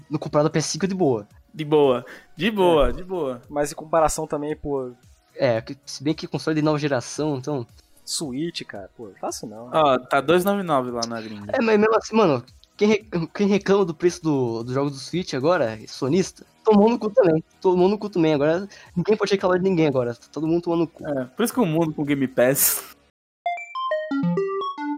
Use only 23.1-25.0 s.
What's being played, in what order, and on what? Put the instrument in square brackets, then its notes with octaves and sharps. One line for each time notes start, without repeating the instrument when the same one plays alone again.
[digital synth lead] F5
D7
C6
D#5
C#4
F3
G4
C#6
D4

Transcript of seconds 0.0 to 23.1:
No comprado PS5 de boa. De boa, de boa, de boa. Mas em comparação também, pô, É, se bem que console de nova geração, então. Switch, cara, pô, fácil não. Ó, tá 299 lá na gringa. É, mas mesmo assim, mano, quem, re- quem reclama do preço do, dos jogos do Switch agora, sonista, tomou no cu também. Tomou no cu também. Agora ninguém pode reclamar de ninguém agora. Todo mundo tomando no cu. É, por isso que o mundo com Game Pass.